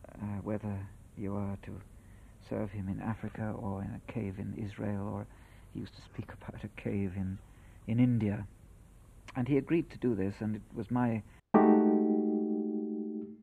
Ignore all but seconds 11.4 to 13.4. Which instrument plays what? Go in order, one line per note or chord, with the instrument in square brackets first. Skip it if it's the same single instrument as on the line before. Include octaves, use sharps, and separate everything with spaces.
[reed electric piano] G#3 A3 D#4 F#4 G4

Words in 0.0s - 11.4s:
uh, whether you are to serve him in Africa or in a cave in Israel, or he used to speak about a cave in, in India. And he agreed to do this, and it was my